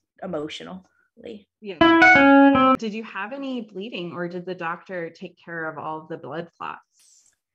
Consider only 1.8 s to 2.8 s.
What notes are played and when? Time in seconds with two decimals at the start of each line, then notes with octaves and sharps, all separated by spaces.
1.81 E4
2.02 F#5
2.15 C#4
2.55 C4